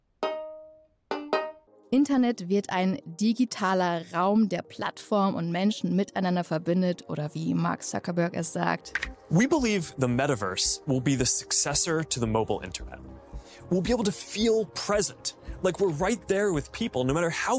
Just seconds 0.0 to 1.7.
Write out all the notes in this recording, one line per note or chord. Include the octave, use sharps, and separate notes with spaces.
D#4
D4
D#4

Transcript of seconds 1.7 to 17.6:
Internet wird ein digitaler Raum, der Plattform und Menschen miteinander verbindet oder wie Mark Zuckerberg es sagt. We believe the metaverse will be the successor to the mobile internet. We'll be able to feel present, like we're right there with people, no matter how